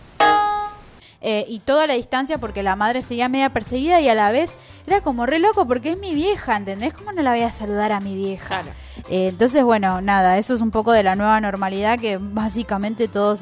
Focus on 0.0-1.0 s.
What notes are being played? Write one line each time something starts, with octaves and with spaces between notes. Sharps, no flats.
D#3 G#4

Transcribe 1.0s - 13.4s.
eh, y toda la distancia porque la madre seguía media perseguida y a la vez era como re loco porque es mi vieja, ¿entendés? ¿Cómo no la voy a saludar a mi vieja? Claro. Eh, entonces, bueno, nada, eso es un poco de la nueva normalidad que básicamente todos